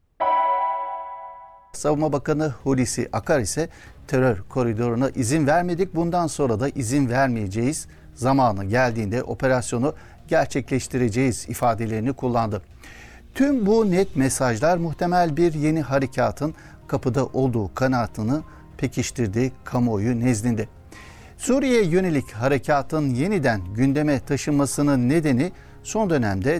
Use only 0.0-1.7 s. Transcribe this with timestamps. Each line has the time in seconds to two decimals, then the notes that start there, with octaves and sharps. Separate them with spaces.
0.20 C#5 E5 F#5 G5 B5